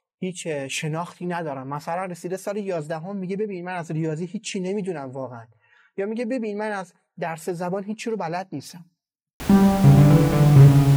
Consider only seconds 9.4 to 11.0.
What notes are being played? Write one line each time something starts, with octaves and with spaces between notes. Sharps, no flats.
G3
C#3
D3
E3
D3
C#3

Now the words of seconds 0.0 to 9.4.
هیچ شناختی ندارن. مثلا رسیده سال 11 هم میگه ببین من از ریاضی هیچی نمی‌دونم واقعا. یا میگه ببین من از درس زبان هیچی رو بلد نیستم.